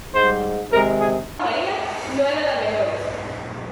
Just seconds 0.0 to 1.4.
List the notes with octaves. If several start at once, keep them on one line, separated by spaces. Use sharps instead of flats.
G#2 G3 C5
C3 D#3 G#3 A#4
G#4